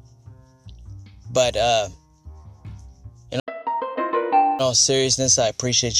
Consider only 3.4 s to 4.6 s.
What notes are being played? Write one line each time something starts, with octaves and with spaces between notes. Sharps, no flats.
E5
A#5
C5
E4 F4 C5 D#5
F4 A#4 B4 D5
D4 G5 A5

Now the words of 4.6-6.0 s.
all seriousness, I appreciate